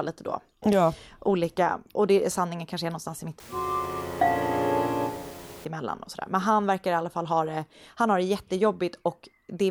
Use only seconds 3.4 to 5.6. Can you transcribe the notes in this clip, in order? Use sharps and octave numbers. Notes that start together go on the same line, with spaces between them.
F2 C#3 F#4 C6 D6
A#2 C#4 D4 G#4 A4 C#5 F5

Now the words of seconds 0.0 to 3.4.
lite då Ja. olika, och det, sanningen kanske är någonstans mitt